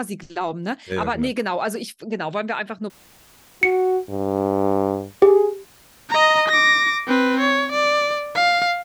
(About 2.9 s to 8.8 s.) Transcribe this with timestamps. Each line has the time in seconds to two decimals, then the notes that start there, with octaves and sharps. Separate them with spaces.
3.63 F#4 C#7
4.10 G2
5.22 G4 G#4
6.10 D#5 A#5
6.48 D6 A#6
7.07 C4 B4
7.41 C#5
7.72 D5
8.35 F5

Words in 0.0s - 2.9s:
sie glauben. Ne? Ja, aber genau. nee, genau. Also ich, genau, wollen wir einfach nur